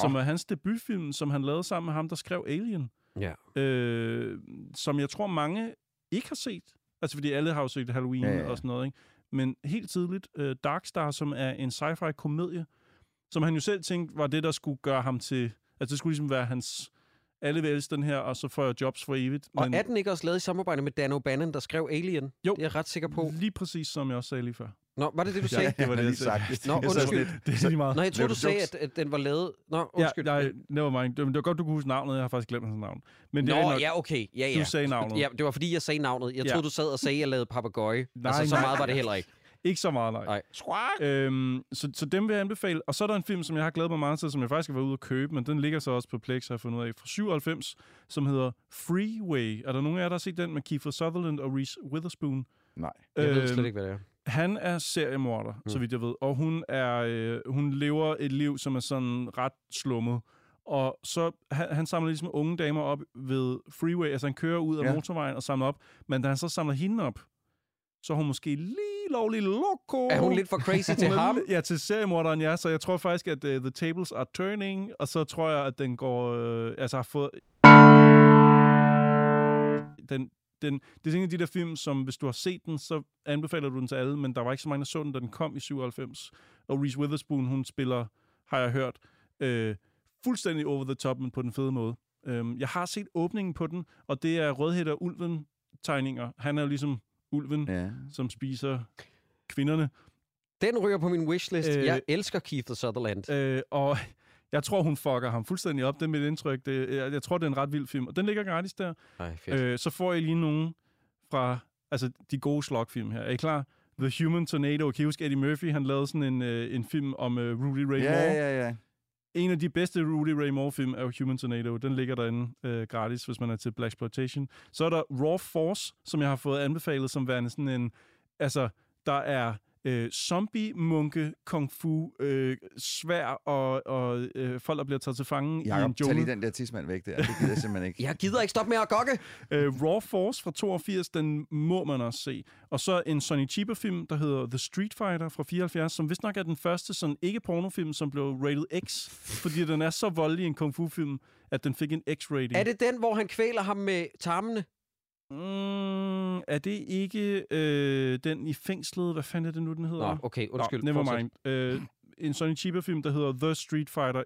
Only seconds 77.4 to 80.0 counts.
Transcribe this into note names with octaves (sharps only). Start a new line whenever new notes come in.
D3 A3 B5 F6 C#7